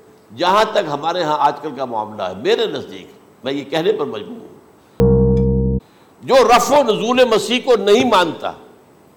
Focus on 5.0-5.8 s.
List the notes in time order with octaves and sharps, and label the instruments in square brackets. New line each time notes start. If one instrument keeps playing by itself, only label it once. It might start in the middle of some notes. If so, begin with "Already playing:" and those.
Already playing: [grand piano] C2 C3 F#3 A#4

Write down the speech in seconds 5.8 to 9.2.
جو رف و نزول مسیح کو نہیں مانتا،